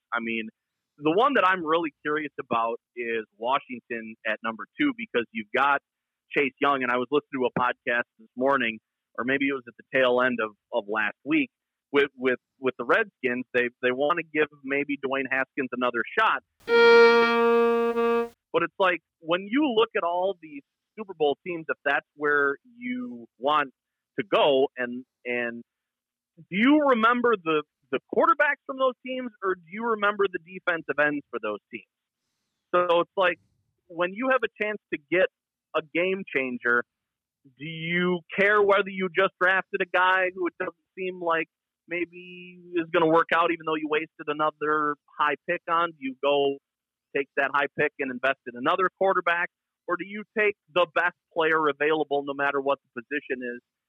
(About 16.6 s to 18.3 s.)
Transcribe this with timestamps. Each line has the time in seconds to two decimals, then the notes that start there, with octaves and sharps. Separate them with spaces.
16.71 A#3 A#4
17.94 A#3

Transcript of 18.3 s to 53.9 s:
but it's like when you look at all these Super Bowl teams, if that's where you want to go, and and do you remember the the quarterbacks from those teams, or do you remember the defensive ends for those teams? So it's like when you have a chance to get a game changer, do you care whether you just drafted a guy who it doesn't seem like maybe is going to work out, even though you wasted another high pick on? Do you go take that high pick and invest in another quarterback? Or do you take the best player available, no matter what the position is,